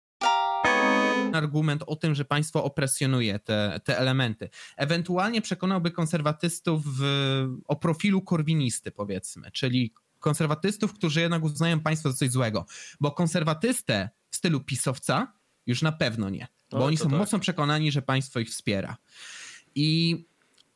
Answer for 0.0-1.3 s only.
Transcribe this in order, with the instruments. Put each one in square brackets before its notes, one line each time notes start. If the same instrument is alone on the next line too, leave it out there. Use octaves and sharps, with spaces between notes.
[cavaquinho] G4 F5 A#5
[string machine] G#3 C4 A4 [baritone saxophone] B3 [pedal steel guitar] D#4 C#5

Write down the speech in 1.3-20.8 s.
argument o tym, że państwo opresjonuje te, te elementy. Ewentualnie przekonałby konserwatystów w, o profilu korwinisty, powiedzmy, czyli konserwatystów, którzy jednak uznają państwo za coś złego. Bo konserwatystę w stylu pisowca już na pewno nie, bo o, oni są tak. mocno przekonani, że państwo ich wspiera. I